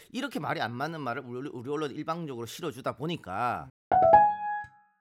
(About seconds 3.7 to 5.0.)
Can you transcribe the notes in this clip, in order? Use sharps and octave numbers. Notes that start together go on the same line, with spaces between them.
F#5
E5
G#5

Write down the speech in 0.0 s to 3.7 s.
이렇게 말이 안 맞는 말을 우리, 우리 언론 일방적으로 실어주다 보니까